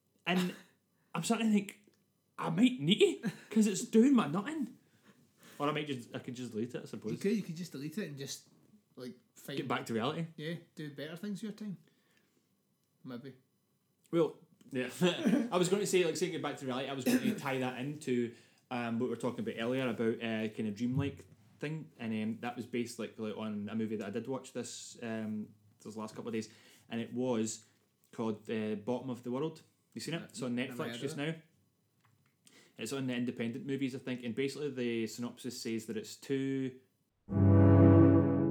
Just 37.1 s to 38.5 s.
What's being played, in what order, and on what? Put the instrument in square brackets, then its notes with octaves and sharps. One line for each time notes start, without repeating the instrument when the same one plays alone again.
[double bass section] G2 C#3 E3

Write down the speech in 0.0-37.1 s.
and I'm starting to think I might need it because it's doing my nothing. Or I might just I could just delete it. I You suppose. could you could just delete it and just like find Get back to reality. yeah do better things with your time. Maybe. Well, yeah. I was going to say like saying back to reality. I was going to tie that into um, what we were talking about earlier about uh, kind of dreamlike thing, and um, that was based like, like on a movie that I did watch this um those last couple of days, and it was called uh, Bottom of the World. You seen it? It's on Netflix just now. It's on the independent movies, I think, and basically the synopsis says that it's two